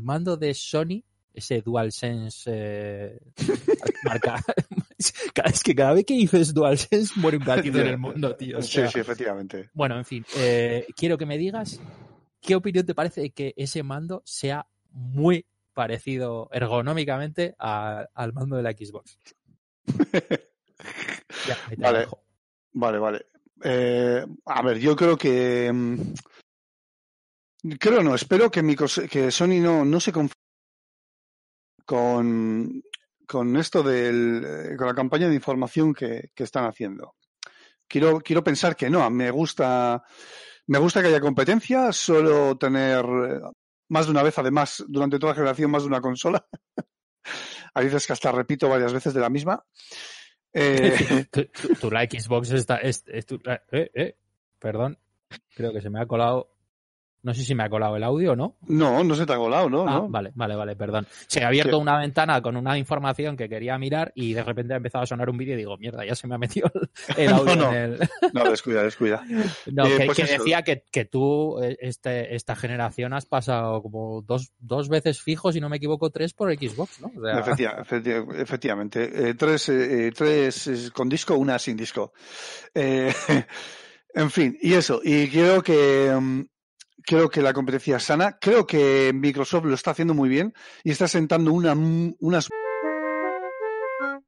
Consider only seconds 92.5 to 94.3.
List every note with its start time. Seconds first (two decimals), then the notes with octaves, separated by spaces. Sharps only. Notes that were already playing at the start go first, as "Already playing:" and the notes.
Already playing: A4
92.62 C5
92.82 D#4
93.01 C5
93.21 F#4
93.40 C5
93.60 A4
93.79 C5
93.99 C#4 C#6 F6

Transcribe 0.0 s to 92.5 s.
mando de Sony, ese DualSense eh, marca, es que cada vez que dices DualSense muere un gatito en el mundo, tío. sí, sí, efectivamente. Bueno, en fin, eh, quiero que me digas qué opinión te parece de que ese mando sea muy parecido ergonómicamente al mando de la Xbox. vale, vale, vale, eh, a ver, yo creo que mm, Creo no, espero que, que Sony no, no se confunda con, con esto del, eh, con la campaña de información que, que están haciendo. Quiero, quiero pensar que no, me gusta, me gusta que haya competencia, solo tener eh, más de una vez, además, durante toda la generación, más de una consola. Hay veces que hasta repito varias veces de la misma. Eh... tu, la Xbox está, es, eh, eh, perdón, creo que se me ha colado no sé si me ha colado el audio, ¿no? No, no se te ha colado, ¿no? Ah, vale, vale, vale, perdón. Se ha abierto una ventana con una información que quería mirar y de repente ha empezado a sonar un vídeo y digo, mierda, ya se me ha metido el audio no, en el... no, descuida, descuida. No, eh, que, pues decía que, que, tú eh, este, esta generación has pasado como dos, dos veces fijos, si no me equivoco, tres por Xbox, ¿no? efectivamente. Eh, tres, tres con disco, una sin disco. en fin, y eso. Y quiero que... Mm, creo que la competencia es sana. Creo que Microsoft lo está haciendo muy bien y está sentando una, unas